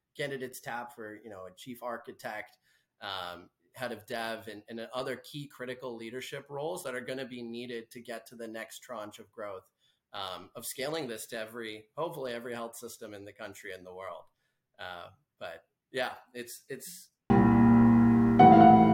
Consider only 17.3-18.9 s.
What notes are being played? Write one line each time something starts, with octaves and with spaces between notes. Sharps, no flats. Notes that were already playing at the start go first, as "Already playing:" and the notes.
Already playing: C2 A#2 G3
A2 E3 G3 F#5
F5
F#5